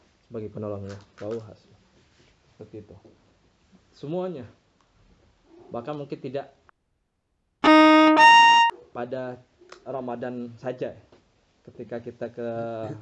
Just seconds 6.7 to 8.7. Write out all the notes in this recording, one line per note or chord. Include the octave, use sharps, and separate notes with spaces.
D#4
A#5